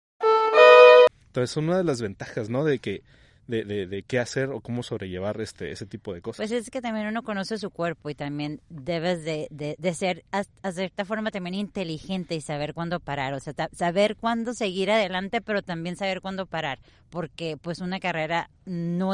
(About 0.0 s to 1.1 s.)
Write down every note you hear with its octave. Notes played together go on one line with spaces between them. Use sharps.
A4
B4 D#5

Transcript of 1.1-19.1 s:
Entonces, una de las ventajas, ¿no? De que de, de, de, qué hacer o cómo sobrellevar este ese tipo de cosas. Pues es que también uno conoce su cuerpo y también debes de, de, ser a, cierta forma también inteligente y saber cuándo parar, o sea, saber cuándo seguir adelante, pero también saber cuándo parar, porque pues una carrera no